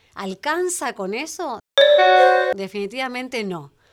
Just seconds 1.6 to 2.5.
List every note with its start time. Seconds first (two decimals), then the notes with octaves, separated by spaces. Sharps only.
1.78 C#5 D5
1.98 F#4
2.18 C5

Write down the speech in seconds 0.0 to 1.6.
¿Alcanza con eso?